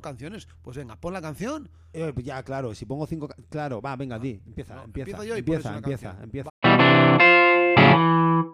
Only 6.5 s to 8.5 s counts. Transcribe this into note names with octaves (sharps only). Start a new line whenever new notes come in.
B2 E3 G3
C3 E3 D4
F4 C5
F2 A2 C#3 F#3 C#4 D4
E3